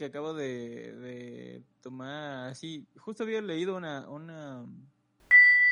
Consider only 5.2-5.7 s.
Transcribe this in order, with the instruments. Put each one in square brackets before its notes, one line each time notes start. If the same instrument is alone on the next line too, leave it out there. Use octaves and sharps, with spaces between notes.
[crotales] B6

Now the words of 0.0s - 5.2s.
acabo de, tomar, así, justo había leído una, una